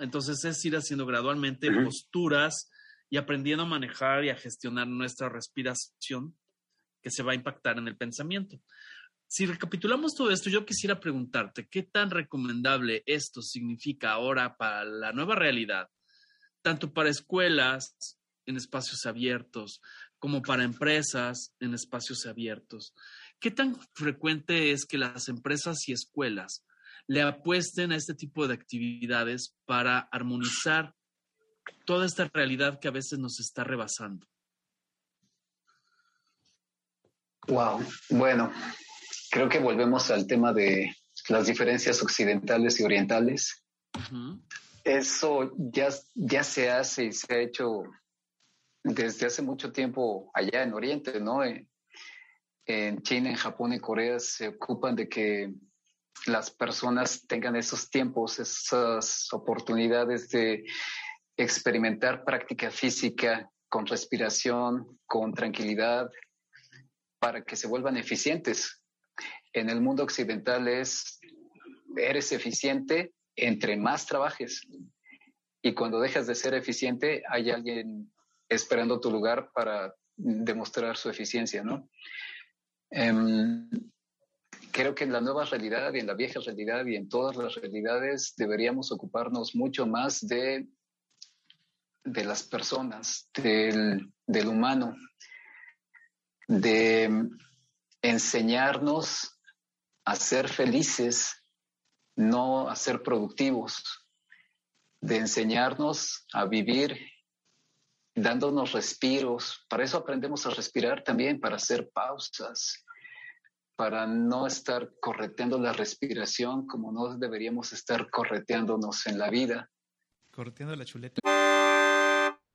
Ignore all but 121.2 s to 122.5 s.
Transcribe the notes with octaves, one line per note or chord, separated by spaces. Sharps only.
D4 G4 G5 A5 C6 D#6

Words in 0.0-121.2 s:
Entonces es ir haciendo gradualmente posturas y aprendiendo a manejar y a gestionar nuestra respiración que se va a impactar en el pensamiento. Si recapitulamos todo esto, yo quisiera preguntarte, ¿qué tan recomendable esto significa ahora para la nueva realidad, tanto para escuelas en espacios abiertos como para empresas en espacios abiertos? ¿Qué tan frecuente es que las empresas y escuelas le apuesten a este tipo de actividades para armonizar toda esta realidad que a veces nos está rebasando? Wow, bueno, creo que volvemos al tema de las diferencias occidentales y orientales. Eso ya, ya se hace y se ha hecho desde hace mucho tiempo allá en Oriente, ¿no? Eh, en China, en Japón y Corea se ocupan de que las personas tengan esos tiempos, esas oportunidades de experimentar práctica física con respiración, con tranquilidad, para que se vuelvan eficientes. En el mundo occidental es, eres eficiente entre más trabajes. Y cuando dejas de ser eficiente, hay alguien esperando tu lugar para demostrar su eficiencia, ¿no? Em, creo que en la nueva realidad y en la vieja realidad y en todas las realidades deberíamos ocuparnos mucho más de, de las personas, del, del humano, de enseñarnos a ser felices, no a ser productivos, de enseñarnos a vivir dándonos respiros. Para eso aprendemos a respirar también, para hacer pausas, para no estar correteando la respiración como no deberíamos estar correteándonos en la vida. Correteando la chuleta.